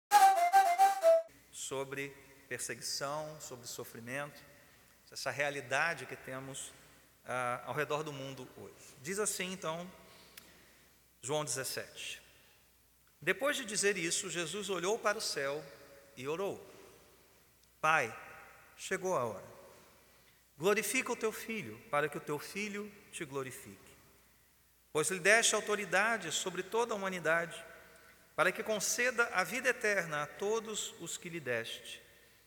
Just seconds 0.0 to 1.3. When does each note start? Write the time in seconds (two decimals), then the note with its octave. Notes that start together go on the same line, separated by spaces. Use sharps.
0.12 G#5
0.19 G5
0.36 F5
0.52 G5
0.65 F5
0.78 G5
1.02 E5